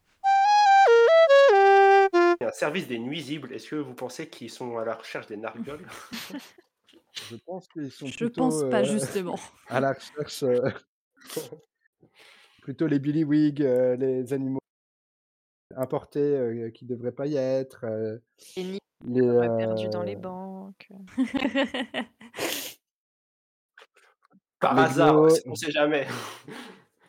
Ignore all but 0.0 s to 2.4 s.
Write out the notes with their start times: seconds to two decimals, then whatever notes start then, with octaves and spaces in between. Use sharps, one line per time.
0.24 G5
0.45 G#5
0.66 G5
0.87 A#4
1.08 E5
1.29 C#5
1.49 G#4
1.53 G4
2.13 F4